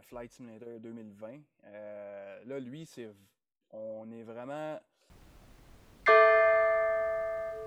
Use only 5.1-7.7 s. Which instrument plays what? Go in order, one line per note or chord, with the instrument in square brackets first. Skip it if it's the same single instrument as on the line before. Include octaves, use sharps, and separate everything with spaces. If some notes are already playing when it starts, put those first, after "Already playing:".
[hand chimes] A4 E5 D6 G6 A6 C7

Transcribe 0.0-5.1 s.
Flight Simulator 2020. Euh, là, lui, c'est, on est vraiment.